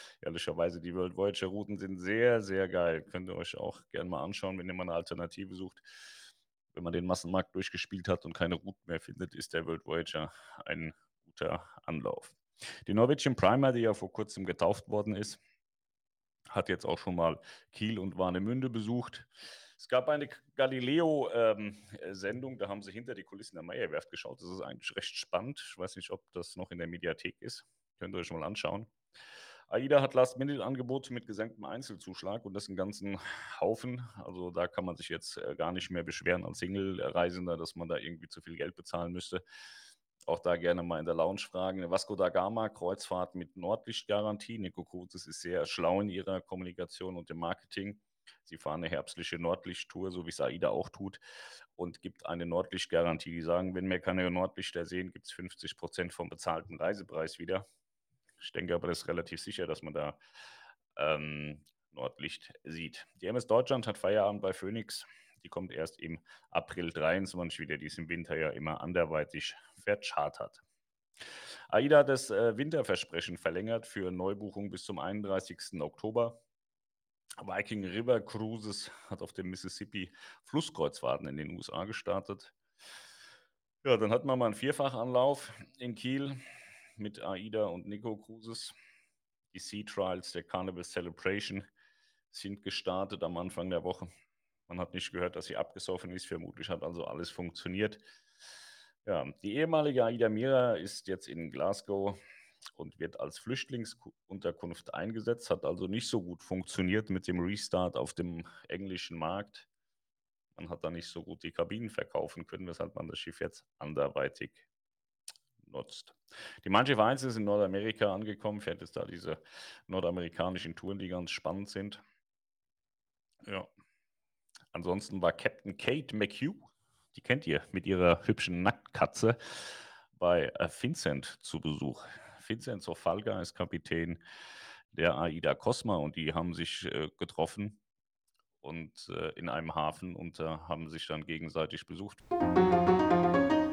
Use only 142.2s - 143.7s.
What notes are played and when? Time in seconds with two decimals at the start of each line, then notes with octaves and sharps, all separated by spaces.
142.31 F4
142.40 F2 F3 D#4
142.56 F#3 F#4
142.71 F3 F4
142.87 F#3 F#4
142.99 D#4
143.10 F3 F4
143.23 F3 F4
143.34 C#4 C#5
143.50 D#4 D#5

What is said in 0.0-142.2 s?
Ehrlicherweise, die World Voyager Routen sind sehr, sehr geil. Könnt ihr euch auch gerne mal anschauen, wenn ihr mal eine Alternative sucht wenn man den Massenmarkt durchgespielt hat und keine Route mehr findet, ist der World Voyager ein guter Anlauf. Die Norwegian Primer, die ja vor kurzem getauft worden ist, hat jetzt auch schon mal Kiel und Warnemünde besucht. Es gab eine Galileo-Sendung, ähm, da haben sie hinter die Kulissen der Meyerwerft geschaut. Das ist eigentlich recht spannend. Ich weiß nicht, ob das noch in der Mediathek ist. Könnt ihr euch mal anschauen. AIDA hat Last-Minute-Angebote mit gesenktem Einzelzuschlag und das einen ganzen Haufen. Also da kann man sich jetzt äh, gar nicht mehr beschweren als Single-Reisender, dass man da irgendwie zu viel Geld bezahlen müsste. Auch da gerne mal in der Lounge fragen. Vasco da Gama, Kreuzfahrt mit Nordlichtgarantie. Nico Kuzes ist sehr schlau in ihrer Kommunikation und im Marketing. Sie fahren eine herbstliche Nordlichttour, so wie es AIDA auch tut, und gibt eine Nordlichtgarantie. Die sagen, wenn wir keine Nordlichter sehen, gibt es 50 Prozent vom bezahlten Reisepreis wieder. Ich denke aber, das ist relativ sicher, dass man da ähm, Nordlicht sieht. Die MS Deutschland hat Feierabend bei Phoenix. Die kommt erst im April 23 wieder, die ist im Winter ja immer anderweitig verchartert. AIDA hat das äh, Winterversprechen verlängert für Neubuchungen bis zum 31. Oktober. Viking River Cruises hat auf dem Mississippi Flusskreuzfahrten in den USA gestartet. Ja, dann hatten wir mal einen Vierfachanlauf in Kiel mit AIDA und Nico Cruises. Die Sea Trials der Carnival Celebration sind gestartet am Anfang der Woche. Man hat nicht gehört, dass sie abgesoffen ist. Vermutlich hat also alles funktioniert. Ja, die ehemalige AIDA Mira ist jetzt in Glasgow und wird als Flüchtlingsunterkunft eingesetzt, hat also nicht so gut funktioniert mit dem Restart auf dem englischen Markt. Man hat da nicht so gut die Kabinen verkaufen können, weshalb man das Schiff jetzt anderweitig nutzt. Die manche Vereine sind in Nordamerika angekommen, fährt es da diese nordamerikanischen Touren, die ganz spannend sind. Ja. Ansonsten war Captain Kate McHugh, die kennt ihr, mit ihrer hübschen Nacktkatze bei äh, Vincent zu Besuch. Vincent Sofalga ist Kapitän der AIDA Cosma und die haben sich äh, getroffen und äh, in einem Hafen und äh, haben sich dann gegenseitig besucht.